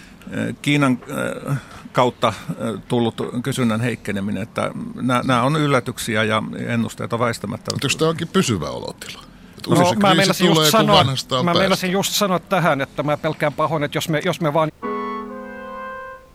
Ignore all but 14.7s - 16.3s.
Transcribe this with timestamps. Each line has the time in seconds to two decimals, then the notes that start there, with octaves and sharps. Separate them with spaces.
14.83 G#3 B3 A4 B5 C#6
15.30 B4 C5